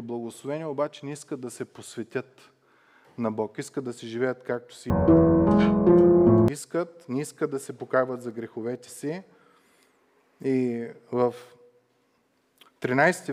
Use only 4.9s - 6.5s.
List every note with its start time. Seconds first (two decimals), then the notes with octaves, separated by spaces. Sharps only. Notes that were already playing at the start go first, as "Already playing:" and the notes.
Already playing: F#1 E2
5.08 E3
5.47 G#3
5.87 F3
6.27 A2